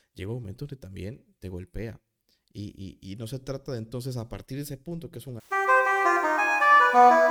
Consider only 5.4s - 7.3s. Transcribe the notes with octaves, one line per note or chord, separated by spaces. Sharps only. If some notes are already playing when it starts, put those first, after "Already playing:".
G4
C5
G4
F4
D#4
G#5
D5
B4
B3
E4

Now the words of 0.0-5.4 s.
Llega un momento donde también te golpea. Y, y, no se trata de entonces, a partir de ese punto, que es un